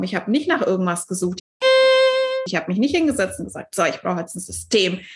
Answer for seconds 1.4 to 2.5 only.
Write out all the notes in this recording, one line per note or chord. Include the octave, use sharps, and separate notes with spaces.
C5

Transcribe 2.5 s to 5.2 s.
Ich habe mich nicht hingesetzt und gesagt, so, ich brauche jetzt ein System.